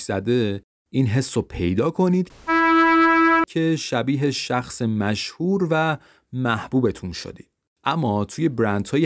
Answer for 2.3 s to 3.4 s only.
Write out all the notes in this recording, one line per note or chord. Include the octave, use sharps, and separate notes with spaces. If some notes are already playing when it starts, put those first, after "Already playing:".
E4